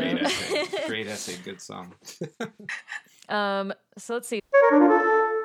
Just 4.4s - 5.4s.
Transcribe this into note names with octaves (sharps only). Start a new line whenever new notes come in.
C#5
A#4
D4
F4
A4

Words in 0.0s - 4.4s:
essay. Great essay. Good song. um so let's see.